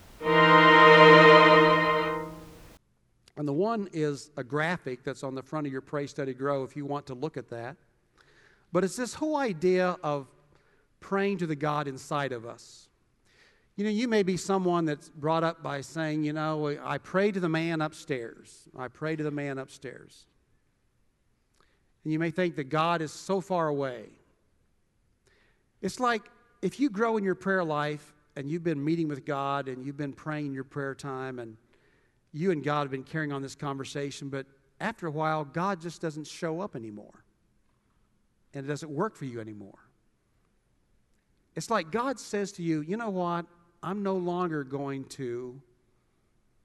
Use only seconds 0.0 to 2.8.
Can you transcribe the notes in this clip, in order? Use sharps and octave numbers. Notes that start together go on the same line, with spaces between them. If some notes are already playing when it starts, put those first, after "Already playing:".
E3 D#4 A#4 D#5 C6